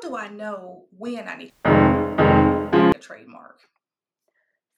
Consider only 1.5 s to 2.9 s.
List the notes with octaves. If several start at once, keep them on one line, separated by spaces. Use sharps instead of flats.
F1 F2 D#3 G#3
F1 F2 D#3 G#3
C#3 F3 G#3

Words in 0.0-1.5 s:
do I know when I need